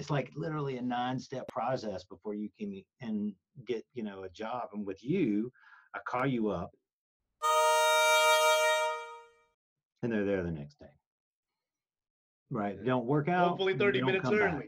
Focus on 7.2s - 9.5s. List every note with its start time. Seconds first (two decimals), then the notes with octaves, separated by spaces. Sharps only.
7.44 A#4 D#5